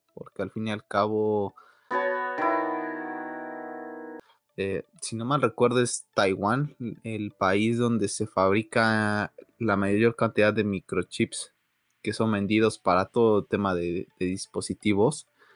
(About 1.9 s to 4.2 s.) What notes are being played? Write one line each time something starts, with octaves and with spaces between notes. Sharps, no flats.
B3 F#4 C#5 A5
D#3 E4